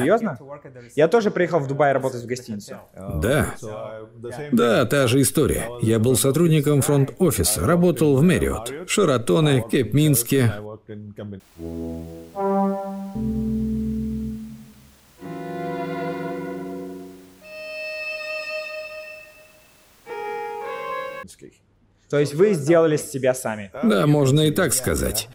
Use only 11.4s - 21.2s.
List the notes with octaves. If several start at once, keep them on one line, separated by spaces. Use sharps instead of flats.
E2
G3
C#2 C3 A3
F#2 E3 F4 B4 F5
D#5 E7
G#4 A#4
C5 C#5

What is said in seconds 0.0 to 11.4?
Серьезно? Я тоже приехал в Дубай работать в гостиницу. Да. Да, та же история. Я был сотрудником фронт-офиса, работал в Мэриот, Шаратоне, Кепминске.